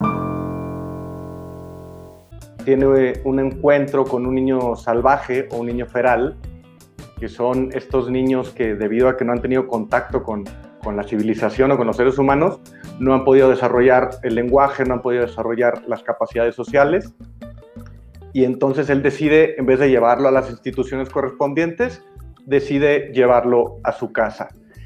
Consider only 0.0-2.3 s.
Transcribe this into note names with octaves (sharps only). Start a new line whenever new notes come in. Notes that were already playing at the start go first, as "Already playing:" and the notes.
F1 D6